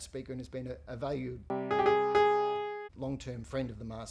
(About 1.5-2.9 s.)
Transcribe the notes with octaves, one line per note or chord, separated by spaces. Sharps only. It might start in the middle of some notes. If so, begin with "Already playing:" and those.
Already playing: C3 G3
G#4
G4
G#4
G#4